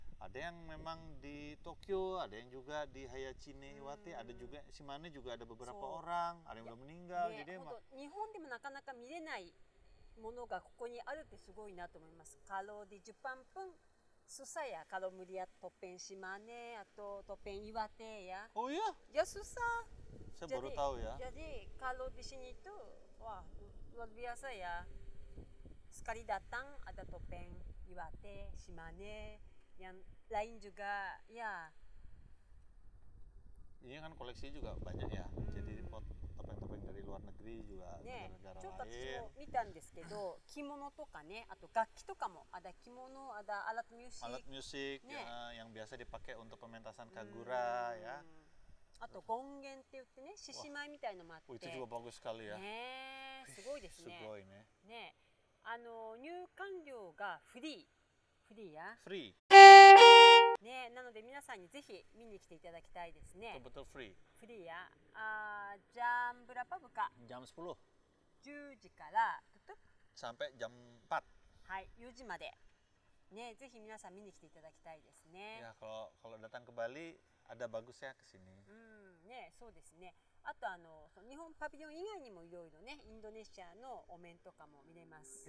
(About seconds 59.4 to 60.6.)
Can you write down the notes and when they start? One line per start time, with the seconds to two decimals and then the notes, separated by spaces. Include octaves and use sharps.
59.52 G4
59.97 A#4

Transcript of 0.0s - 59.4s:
ada yang memang di Tokyo, ada yang juga di Hayachine Iwate, ada Hmm. juga Shimane juga ada beberapa So, orang, ada yang ya, udah meninggal. ね Jadi 本 emang 当日本でもなかなか見れない ものがここにあるってすごいなと思います。Kalau di Jepang pun susah ya kalau melihat topeng Shimane atau topeng Iwate ya. Oh iya, Ya susah. saya baru tahu ya. Jadi kalau di sini itu wah lu- luar biasa ya. Sekali datang ada topeng Iwate, Shimane, yang lain juga ya. Ini kan koleksi juga banyak ya. Jadi pot- 特にやり luar negeri juga ね、ちょっと私も見たんですけど、 着物とかね、あと楽器とかも、あだ着物、あだ alat musik、alat musik、ね、yang biasa dipakai untuk pementasan kagura ya。あと権限って言ってね、獅子舞みたいのもあって。おいつ中国語しかりや。ね、すごいですね。すごいね。ね、あの入館料がフリー。フリーや Free.